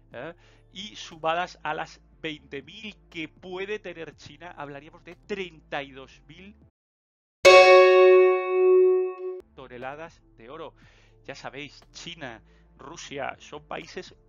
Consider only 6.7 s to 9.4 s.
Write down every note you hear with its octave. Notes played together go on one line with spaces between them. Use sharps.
F#4 C#5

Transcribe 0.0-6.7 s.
y sumadas a las 20.000 que puede tener China, hablaríamos de 32.000